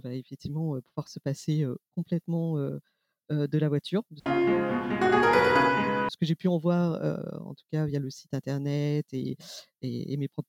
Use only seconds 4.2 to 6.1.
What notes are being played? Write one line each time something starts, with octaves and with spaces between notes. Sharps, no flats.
C#3 F4
F3 G#3
B2
G#3
F#4
B2 G#4
A#4
F#3 B4
B4
C#3 B4
G#3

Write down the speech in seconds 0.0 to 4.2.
va effectivement pouvoir se passer complètement euh, de la voiture. De